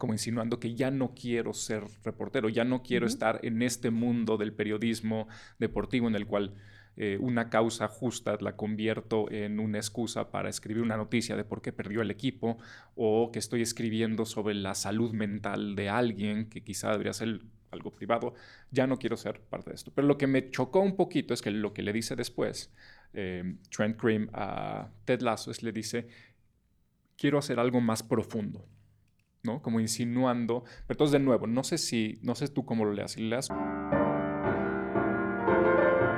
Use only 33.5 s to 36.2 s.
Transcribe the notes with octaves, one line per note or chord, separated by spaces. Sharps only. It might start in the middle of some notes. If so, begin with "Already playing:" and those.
Already playing: D2 D3 G3
D2 D3 G3 A#4 D5
C2 A#2 G3
C2 A#2 G3
A#4
C2 A#2 F3 A4 C5
A4 C5
D5
A4 C5
A#2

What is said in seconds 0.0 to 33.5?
Como insinuando que ya no quiero ser reportero, ya no quiero estar en este mundo del periodismo deportivo en el cual eh, una causa justa la convierto en una excusa para escribir una noticia de por qué perdió el equipo o que estoy escribiendo sobre la salud mental de alguien que quizá debería ser algo privado, ya no quiero ser parte de esto. Pero lo que me chocó un poquito es que lo que le dice después eh, Trent Cream a Ted Lasso es le dice, quiero hacer algo más profundo. ¿No? Como insinuando. Pero entonces, de nuevo, no sé si, no sé tú cómo lo leas, si leas